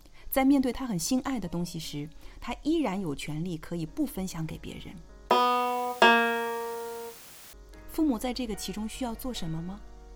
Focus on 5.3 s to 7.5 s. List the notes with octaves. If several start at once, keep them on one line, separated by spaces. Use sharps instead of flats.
B3
A#3